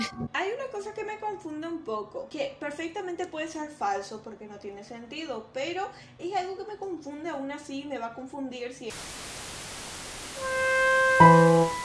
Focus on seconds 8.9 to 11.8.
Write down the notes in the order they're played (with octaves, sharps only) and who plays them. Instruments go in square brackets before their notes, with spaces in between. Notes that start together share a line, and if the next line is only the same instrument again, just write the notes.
[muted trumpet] C5
[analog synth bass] E3 [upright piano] B5